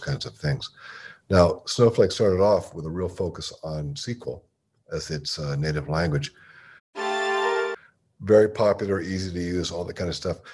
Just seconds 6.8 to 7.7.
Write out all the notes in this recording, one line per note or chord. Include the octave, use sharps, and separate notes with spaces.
A3 G4 F5 G5 A5 C6 A6
A#4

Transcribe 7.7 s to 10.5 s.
Very popular, easy to use, all that kind of stuff.